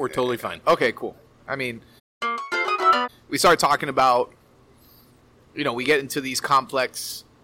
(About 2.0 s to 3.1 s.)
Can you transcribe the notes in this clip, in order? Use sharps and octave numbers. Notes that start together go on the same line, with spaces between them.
A#3
C#6
F4 A4 C5
F#4 G#4 D#6
E4 F#4 A#4 E5
B3 D5 B5 F6